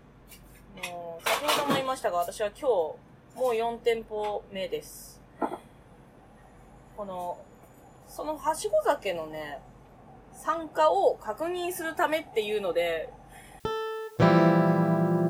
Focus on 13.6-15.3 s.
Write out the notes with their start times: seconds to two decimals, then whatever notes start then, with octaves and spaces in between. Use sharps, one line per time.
13.65 A4
14.19 A#2 E3 F3 G3 E4